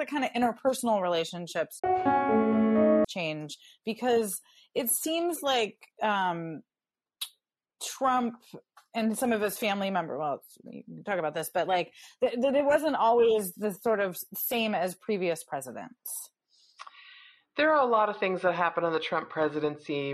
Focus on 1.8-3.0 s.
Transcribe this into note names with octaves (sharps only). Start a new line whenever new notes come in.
F#4
C#4
A3
A3
D#4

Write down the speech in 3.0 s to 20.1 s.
change? Because it seems like um, Trump and some of his family member well you can talk about this but like that it wasn't always the sort of same as previous presidents there are a lot of things that happen in the Trump presidency